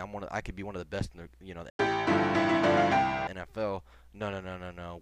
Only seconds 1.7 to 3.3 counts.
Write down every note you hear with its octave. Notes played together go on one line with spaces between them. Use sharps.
A1 G4
G2 D3 F3 E4
A1 E4
E4
G2 D3 F3 D5
F5
C2 G5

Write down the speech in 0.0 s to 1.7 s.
I'm one of, I could be one of the best in the you know the